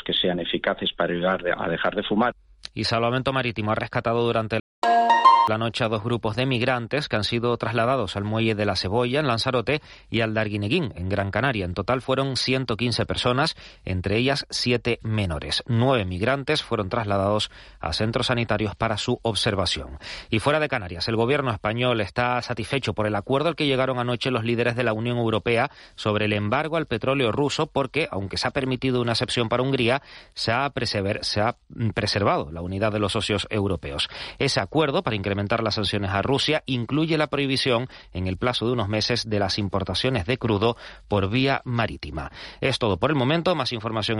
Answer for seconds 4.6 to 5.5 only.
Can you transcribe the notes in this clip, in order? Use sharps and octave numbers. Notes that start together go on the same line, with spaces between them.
A#3
A#5
C6